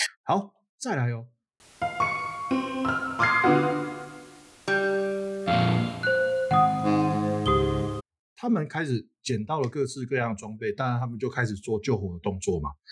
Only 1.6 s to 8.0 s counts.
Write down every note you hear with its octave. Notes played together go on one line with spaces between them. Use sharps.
F5
C#6 C#7
C4
E6 F6
C6 D6 D#6 F6 G#6 C7
D3 B3 F4 F#4
G3
F2 A#2 F5
C5 F#6
D#3 G#3 C4 F#5 D#6
G#2
G#2
C#2 G4 D#6 G7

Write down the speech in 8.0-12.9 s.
他们开始捡到了各式各样的装备，当然他们就开始做救火的动作嘛。